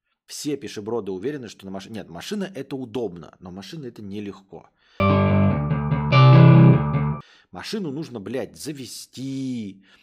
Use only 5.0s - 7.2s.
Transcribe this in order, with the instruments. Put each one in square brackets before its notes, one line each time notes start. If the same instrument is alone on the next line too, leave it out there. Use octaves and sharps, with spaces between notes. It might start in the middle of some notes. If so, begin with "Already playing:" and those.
Already playing: [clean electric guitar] G2 D5
D3
G2
D2
D2
D2
C3 D5
E3
C2
D2
D2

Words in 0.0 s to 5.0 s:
Все пешеброды уверены, что на машине... Нет, машина это удобно, но машина это нелегко.